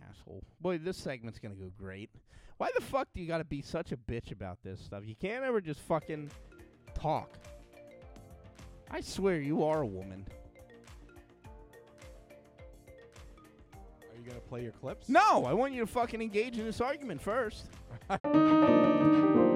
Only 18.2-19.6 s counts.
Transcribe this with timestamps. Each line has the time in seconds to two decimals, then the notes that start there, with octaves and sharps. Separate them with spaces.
18.24 D4
18.33 D#3 D#4
18.51 D#4
18.62 D4
18.67 A#3 D#4 F4 C5
18.84 D4
19.01 D#3 D#4
19.23 G4
19.34 A#3 F4 G4 C5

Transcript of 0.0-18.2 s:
asshole. Boy, this segment's gonna go great. Why the fuck do you gotta be such a bitch about this stuff? You can't ever just fucking talk. I swear you are a woman. Are you gonna play your clips? No, I want you to fucking engage in this argument first. I